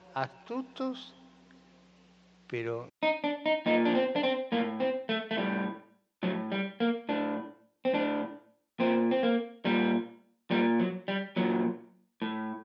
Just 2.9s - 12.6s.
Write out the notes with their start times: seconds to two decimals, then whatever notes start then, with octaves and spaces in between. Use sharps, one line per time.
3.03 D#4
3.24 D4
3.46 D#4
3.66 A#2 D#4
3.85 D4
3.95 C4
4.16 D4
4.23 C4
4.52 A2 A#3
4.80 C4
5.09 A3
5.31 A3
5.37 A2 G3
6.23 A2 F#3
6.52 G3
6.80 A#3
7.09 A2 D4
7.85 C4
7.94 A2 D4
8.80 A#2 C4
9.11 C4
9.23 A#3
9.65 A#2 G3
10.51 A#2 G3
10.80 F#3
11.08 G3
11.36 A#2 F#3
12.22 A2